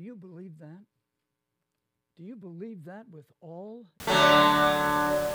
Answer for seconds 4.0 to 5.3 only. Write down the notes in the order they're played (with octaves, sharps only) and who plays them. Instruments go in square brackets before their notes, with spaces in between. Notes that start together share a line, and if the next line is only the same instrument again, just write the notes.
[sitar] D3 F#3 A3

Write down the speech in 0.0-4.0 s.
you believe that? Do you believe that with all